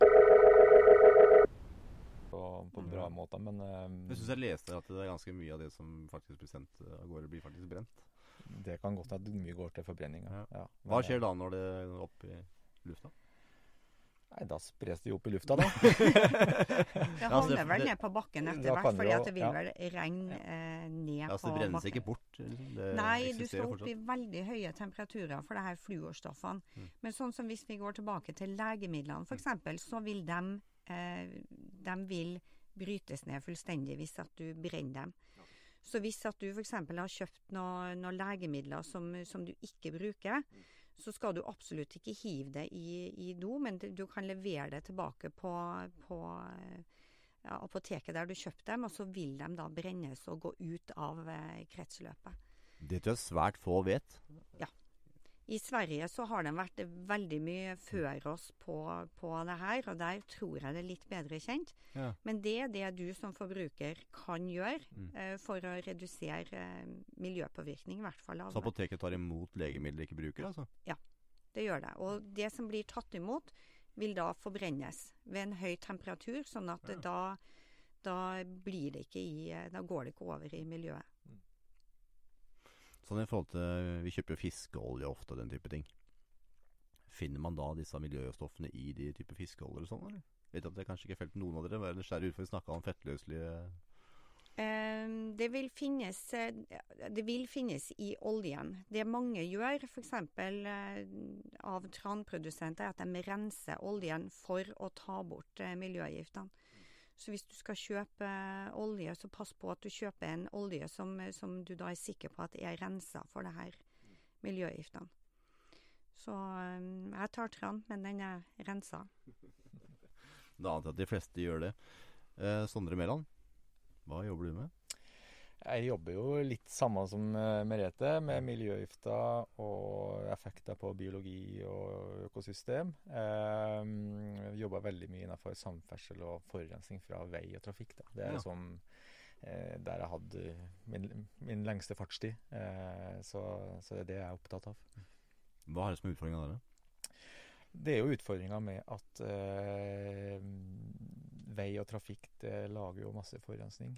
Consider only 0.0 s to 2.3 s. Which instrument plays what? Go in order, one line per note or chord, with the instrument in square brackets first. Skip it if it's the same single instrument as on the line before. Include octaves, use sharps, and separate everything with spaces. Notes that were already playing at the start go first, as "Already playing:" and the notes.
[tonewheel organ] G#4 A4 B4 D#5 E5 F#5